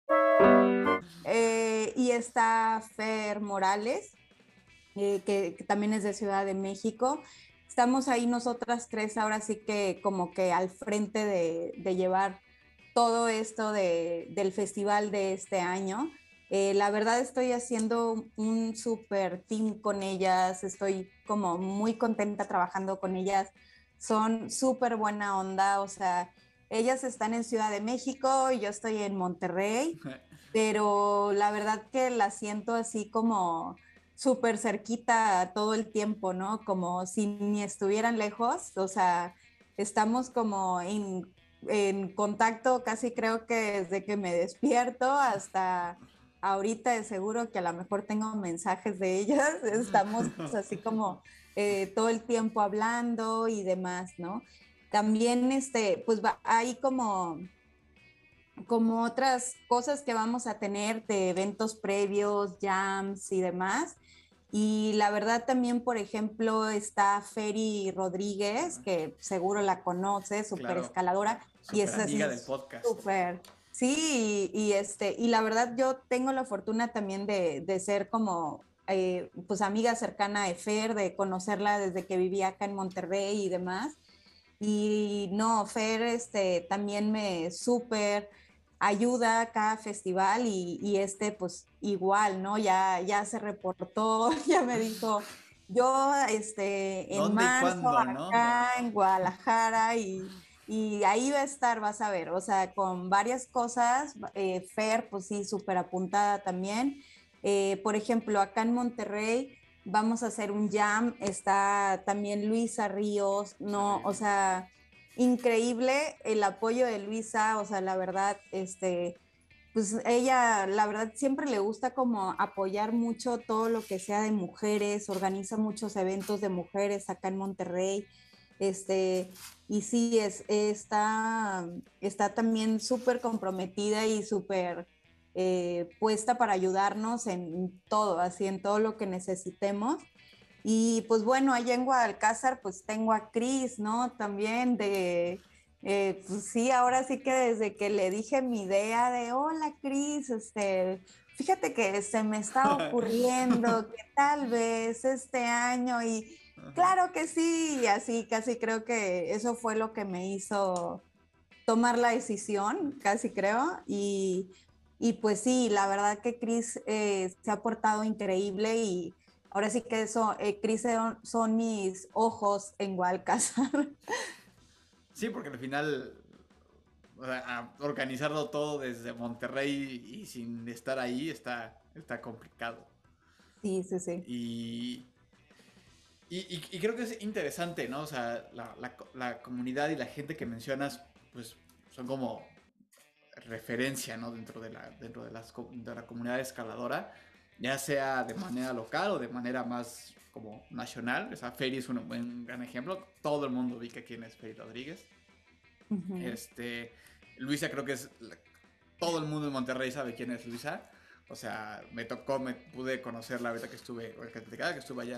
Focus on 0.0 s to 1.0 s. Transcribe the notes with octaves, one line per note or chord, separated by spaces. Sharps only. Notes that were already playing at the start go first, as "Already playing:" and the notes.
D#4 C#5 E5
G3 B3
F#2 D4 C6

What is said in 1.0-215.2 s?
eh, y está Fer Morales, eh, que, que, también es de Ciudad de México estamos ahí nosotras tres ahora sí que como que al frente de, llevar todo esto del festival de este año. Eh, la verdad estoy haciendo un super team con ellas, estoy como muy contenta trabajando con ellas, son súper buena onda, o sea, ellas están en Ciudad de México y yo estoy en Monterrey, pero la verdad que la siento así como súper cerquita todo el tiempo, ¿no? Como si ni estuvieran lejos, o sea, estamos como en, en contacto casi creo que desde que me despierto hasta ahorita de seguro que a lo mejor tengo mensajes de ellas, estamos así como eh, todo el tiempo hablando y demás, ¿no? También, este, pues hay como, como otras cosas que vamos a tener de eventos previos, jams y demás. Y la verdad también, por ejemplo, está Feri Rodríguez, que seguro la conoce, súper escaladora. y es amiga del podcast. Súper Sí, y, este, y la verdad yo tengo la fortuna también de, ser como eh, pues amiga cercana de Fer, de conocerla desde que vivía acá en Monterrey y demás. Y no, Fer este, también me súper ayuda a cada festival y, este pues igual, ¿no? Ya, ya se reportó, ya me dijo, yo este, en marzo acá en Guadalajara y y ahí va a estar, vas a ver, o sea, con varias cosas. Eh, Fer, pues sí, súper apuntada también. Eh, por ejemplo, acá en Monterrey vamos a hacer un jam, está también Luisa Ríos, no, o sea, increíble el apoyo de Luisa, o sea, la verdad, este, pues ella, la verdad, siempre le gusta como apoyar mucho todo lo que sea de mujeres, organiza muchos eventos de mujeres acá en Monterrey, este, y sí, es, está, está también súper comprometida y súper eh, puesta para ayudarnos en todo, así en todo lo que necesitemos. Y pues bueno, allá en Guadalcázar pues tengo a Cris, ¿no? También de, eh, pues sí, ahora sí que desde que le dije mi idea de, hola Cris, este, fíjate que se me está ocurriendo que tal vez este año y Claro que sí, así casi creo que eso fue lo que me hizo tomar la decisión, casi creo, y, pues sí, la verdad que Cris eh, se ha portado increíble y ahora sí que eso, eh, Cris son, mis ojos en Walcazar. Sí, porque al final organizarlo todo desde Monterrey y sin estar ahí está, está complicado. Sí, sí, sí. Y, y, creo que es interesante, ¿no? O sea, la, comunidad y la gente que mencionas, pues son como referencia, ¿no? Dentro de la, dentro de, las, de la comunidad escaladora, ya sea de manera local o de manera más como nacional. O sea, Feri es un buen gran ejemplo. Todo el mundo ubica quién es Feri Rodríguez. Este, Luisa creo que es... Todo el mundo en Monterrey sabe quién es Luisa. O sea, me tocó, me pude conocer la vez que estuve, que, que estuve allá